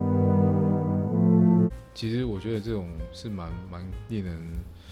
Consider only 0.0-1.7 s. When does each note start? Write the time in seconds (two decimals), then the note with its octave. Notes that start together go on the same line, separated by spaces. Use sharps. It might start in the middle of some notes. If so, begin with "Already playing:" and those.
Already playing: G2 D#3 G3 B3
1.15 A2 F3 A3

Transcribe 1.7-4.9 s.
其实我觉得这种是蛮蛮令人